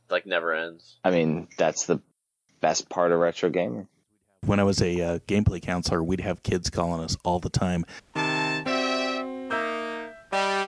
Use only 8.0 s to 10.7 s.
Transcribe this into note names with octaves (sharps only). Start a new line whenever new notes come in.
C3 D#3 A5
C4 F#4 G4 D5 E5
A#3 D#4 E5 E6 G6
G3 D5 D#5 G5